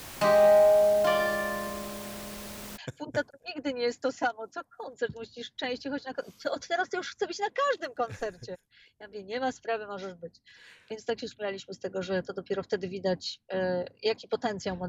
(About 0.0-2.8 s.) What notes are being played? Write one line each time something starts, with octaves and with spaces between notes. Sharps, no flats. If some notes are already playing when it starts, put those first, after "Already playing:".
G#3 G4
F4 D5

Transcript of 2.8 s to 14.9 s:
płyta to nigdy nie jest to samo, co koncert. Musisz częściej chodzić na. Od teraz to już chcę być na każdym koncercie. Ja mówię, nie ma sprawy, możesz być. Więc tak się śmialiśmy z tego, że to dopiero wtedy widać, e, jaki potencjał ma